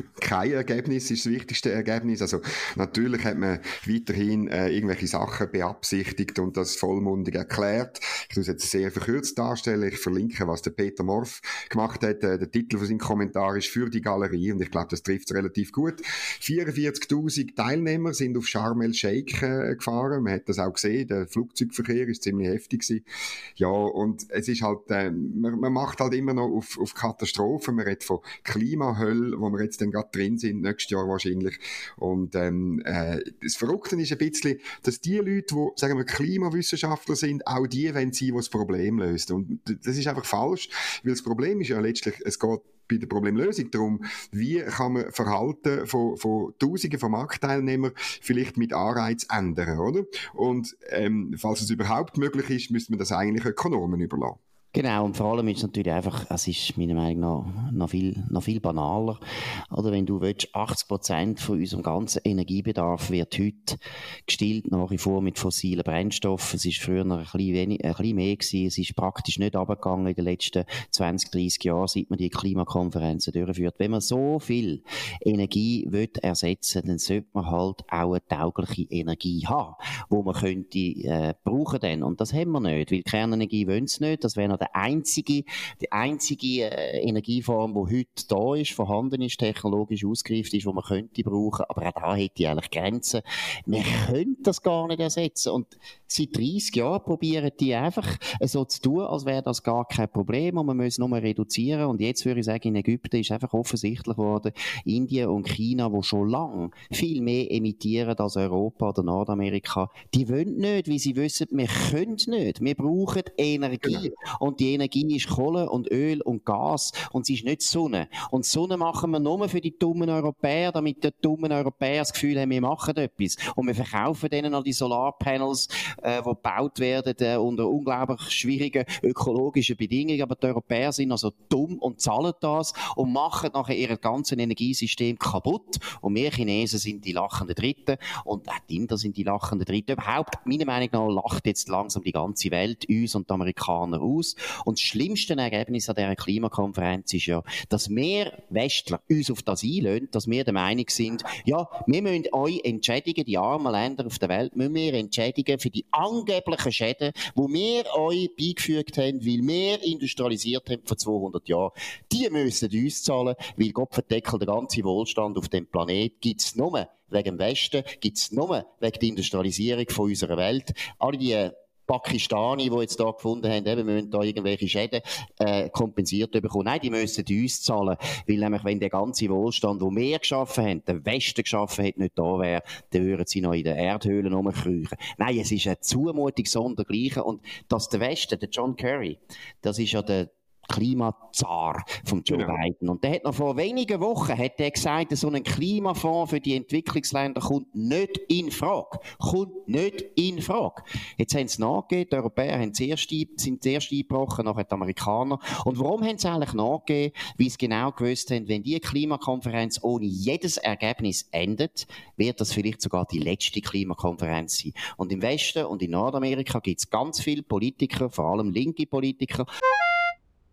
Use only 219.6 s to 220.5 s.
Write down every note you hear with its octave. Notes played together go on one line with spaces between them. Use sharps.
C5
G#5
F5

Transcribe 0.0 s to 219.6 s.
kein Ergebnis ist das wichtigste Ergebnis. Also natürlich hat man weiterhin äh, irgendwelche Sachen beabsichtigt und das vollmundig erklärt. Ich muss jetzt sehr verkürzt darstellen. Ich verlinke, was der Peter Morf gemacht hat. Äh, der Titel von seinem Kommentar ist für die Galerie und ich glaube, das trifft relativ gut. 44.000 Teilnehmer sind auf Sharm el-Sheikh äh, gefahren. Man hat das auch gesehen. Der Flugzeugverkehr ist ziemlich heftig gewesen. Ja, und es ist halt, äh, man, man macht halt immer noch auf, auf Katastrophen. Man redet von Klimahölle, wo wir jetzt dann gerade drin sind, nächstes Jahr wahrscheinlich. Und ähm, äh, das Verrückte ist ein bisschen, dass die Leute, die, sagen wir, Klimawissenschaftler sind, auch die wollen sein, die das Problem lösen. Und das ist einfach falsch, weil das Problem ist ja letztlich, es geht bei der Problemlösung darum, wie kann man Verhalten von, von Tausenden von Marktteilnehmern vielleicht mit Anreiz ändern, oder? Und ähm, falls es überhaupt möglich ist, müsste man das eigentlich Ökonomen überlassen. Genau, und vor allem ist es natürlich einfach, es ist meiner Meinung nach noch viel, noch viel banaler. Oder wenn du willst, 80 Prozent von unserem ganzen Energiebedarf wird heute gestillt, nach wie vor mit fossilen Brennstoffen. Es ist früher noch ein bisschen, wenig, ein bisschen mehr gewesen. Es ist praktisch nicht abgegangen in den letzten 20, 30 Jahren, seit man die Klimakonferenzen durchführt. Wenn man so viel Energie will ersetzen, dann sollte man halt auch eine taugliche Energie haben, wo man könnte, äh, brauchen dann. Und das haben wir nicht, weil Kernenergie wollen es nicht. Das wäre der einzige, die einzige äh, Energieform, die heute da ist, vorhanden ist, technologisch ausgereift ist, wo man könnte brauchen. Aber auch da hätte eigentlich Grenzen. Wir können das gar nicht ersetzen. Und seit 30 Jahren probieren die einfach so zu tun, als wäre das gar kein Problem und man muss nur reduzieren. Und jetzt würde ich sagen, in Ägypten ist einfach offensichtlich geworden, Indien und China, wo schon lange viel mehr emittieren als Europa oder Nordamerika, die wollen nicht, weil sie wissen, wir können nicht. Wir brauchen Energie. Genau. Und die Energie ist Kohle und Öl und Gas und sie ist nicht Sonne. Und Sonne machen wir nur für die dummen Europäer, damit die dummen Europäer das Gefühl haben, wir machen etwas. Und wir verkaufen denen noch die Solarpanels, äh, die gebaut werden äh, unter unglaublich schwierigen ökologischen Bedingungen. Aber die Europäer sind also dumm und zahlen das und machen nachher ihr ganzes Energiesystem kaputt. Und wir Chinesen sind die lachenden Dritten und auch die Inder sind die lachenden Dritten. Überhaupt, meiner Meinung nach, lacht jetzt langsam die ganze Welt uns und die Amerikaner aus. Und das schlimmste Ergebnis an dieser Klimakonferenz ist ja, dass wir Westler uns auf das einlösen, dass wir der Meinung sind, ja, wir müssen euch entschädigen, die armen Länder auf der Welt, müssen wir entschädigen für die angeblichen Schäden, die wir euch beigefügt haben, weil wir industrialisiert haben vor 200 Jahren. Die müssen uns zahlen, weil Gott verdeckelt der ganze Wohlstand auf dem Planet gibt's nur wegen dem Westen, gibt's nur wegen der Industrialisierung von unserer Welt. Alle die Pakistani, die jetzt da gefunden haben, eben, wir müssen da irgendwelche Schäden äh, kompensiert bekommen. Nein, die müssen uns zahlen, weil nämlich, wenn der ganze Wohlstand, den wir geschaffen haben, der Westen geschaffen hat, nicht da wäre, dann würden sie noch in den Erdhöhlen rumkriechen. Nein, es ist eine Zumutung sondergleichen und dass der Westen, der John Kerry, das ist ja der Klimazar von Joe genau. Biden. Und der hat noch vor wenigen Wochen hat der gesagt, so ein Klimafonds für die Entwicklungsländer kommt nicht in Frage. Kommt nicht in Frage. Jetzt haben sie nachgegeben, die Europäer haben zuerst, sind zuerst eingebrochen, nachher die Amerikaner. Und warum haben sie eigentlich nachgegeben? Weil sie genau gewusst haben, wenn die Klimakonferenz ohne jedes Ergebnis endet, wird das vielleicht sogar die letzte Klimakonferenz sein. Und im Westen und in Nordamerika gibt es ganz viele Politiker, vor allem linke Politiker,